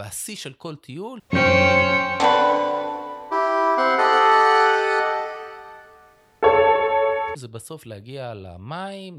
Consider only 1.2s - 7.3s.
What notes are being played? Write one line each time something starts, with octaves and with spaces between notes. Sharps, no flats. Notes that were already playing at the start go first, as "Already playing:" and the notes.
F#2 C#4 C5 G5 G6 C#7
D3 C4 F#4 B4
E4 G4
C4 F#5 C6
G4 A4 D#5 F#5 F#6
A4 C#5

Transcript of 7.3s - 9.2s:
זה בסוף להגיע למים,